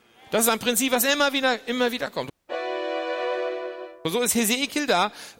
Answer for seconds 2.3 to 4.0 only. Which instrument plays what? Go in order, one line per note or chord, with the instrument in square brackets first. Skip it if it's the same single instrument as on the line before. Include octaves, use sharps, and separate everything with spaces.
[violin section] E4 F#4 B4 D5 E5